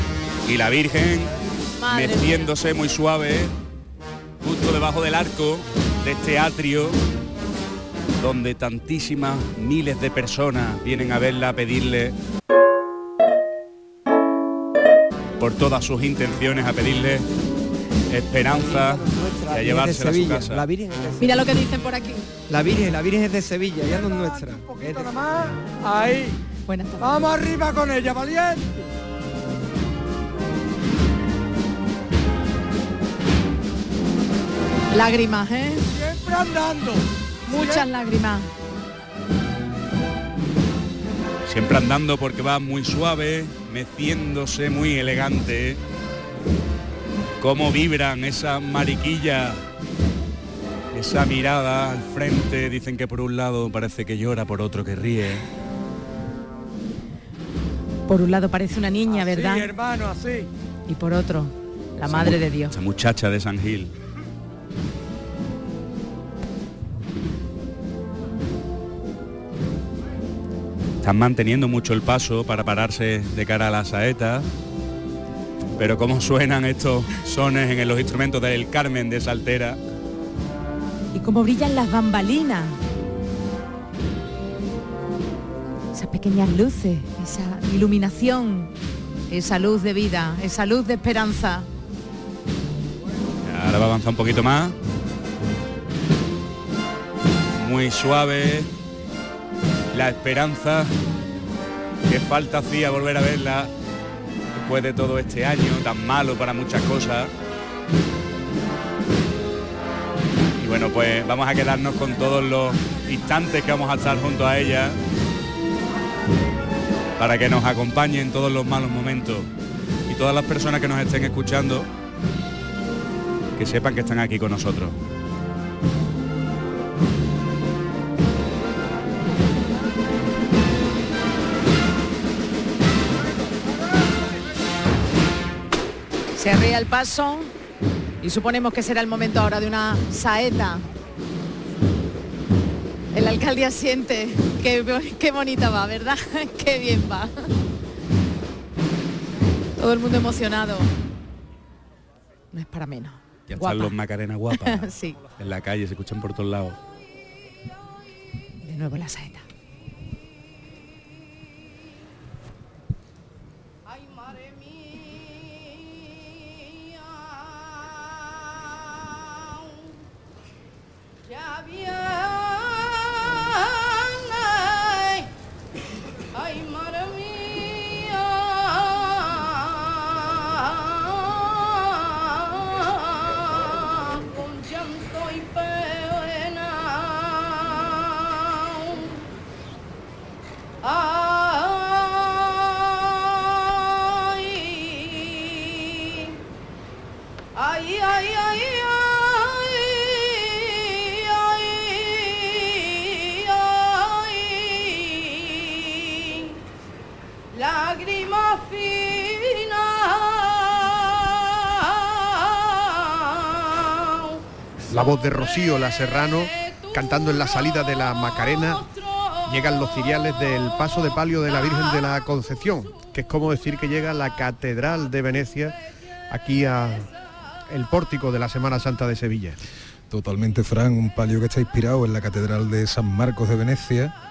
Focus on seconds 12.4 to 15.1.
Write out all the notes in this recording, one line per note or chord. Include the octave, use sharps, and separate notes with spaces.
F4 G#4 B4 C#5
E5
D#5
C#4 E4 A4 D#5
D5
D#5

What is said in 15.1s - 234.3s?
por todas sus intenciones, a pedirle esperanza y a llevársela a su casa. La Virgen Mira lo que dicen por aquí. La Virgen, la Virgen es de Sevilla, ya no es nuestra. Es de- Nada más, ahí. Buenas tardes. Vamos arriba con ella, valiente. Lágrimas, ¿eh? Siempre andando. Muchas lágrimas. Siempre andando porque va muy suave, meciéndose muy elegante. Cómo vibran esas mariquillas, esa mirada al frente. Dicen que por un lado parece que llora, por otro que ríe. Por un lado parece una niña, ¿verdad? Sí, hermano, así. Y por otro, la Madre de Dios. Esa muchacha de San Gil. Están manteniendo mucho el paso para pararse de cara a la saeta. Pero cómo suenan estos sones en los instrumentos del Carmen de Saltera. Y cómo brillan las bambalinas. Esas pequeñas luces, esa iluminación, esa luz de vida, esa luz de esperanza. Ahora va a avanzar un poquito más. Muy suave. La esperanza que falta hacía volver a verla después de todo este año tan malo para muchas cosas. Y bueno, pues vamos a quedarnos con todos los instantes que vamos a estar junto a ella para que nos acompañe en todos los malos momentos. Y todas las personas que nos estén escuchando, que sepan que están aquí con nosotros. Se arrea el paso y suponemos que será el momento ahora de una saeta. El alcalde asiente. Qué, bo- qué bonita va, ¿verdad? qué bien va. Todo el mundo emocionado. No es para menos. Ya Guapa. están los Macarena guapas sí. en la calle, se escuchan por todos lados. De nuevo la saeta. La voz de Rocío La Serrano cantando en la salida de la Macarena. Llegan los ciriales del paso de palio de la Virgen de la Concepción, que es como decir que llega la Catedral de Venecia aquí a el pórtico de la Semana Santa de Sevilla. Totalmente, Fran, un palio que está inspirado en la Catedral de San Marcos de Venecia,